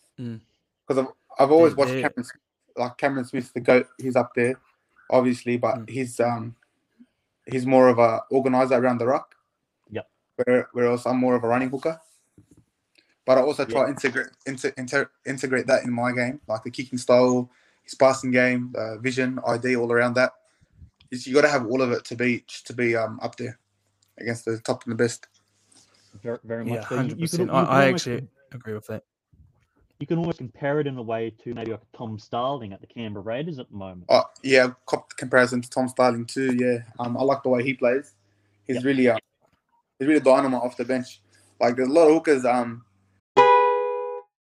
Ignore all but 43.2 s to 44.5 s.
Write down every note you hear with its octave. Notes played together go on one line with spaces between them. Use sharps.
G#4 B4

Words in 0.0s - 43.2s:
Because I've, I've always watched they- Cameron, Smith- like Cameron Smith, the goat. He's up there, obviously, but Mm. he's um he's more of a organizer around the ruck. Yep. Where, whereas I'm more of a running hooker. But I also try Yeah. to integrate inter, inter, integrate that in my game, like the kicking style, his passing game, uh, vision, ID, all around that. Is you got to have all of it to be to be um up there against the top and the best. Very, very much. yeah, hundred you percent. I, could I almost- actually agree with that. you can almost compare it in a way to maybe like Tom Starling at the Canberra Raiders at the moment. Oh yeah, cop comparison to Tom Starling too. Yeah, um, I like the way he plays. He's Yep. really uh, he's really dynamite off the bench. Like there's a lot of hookers. Um,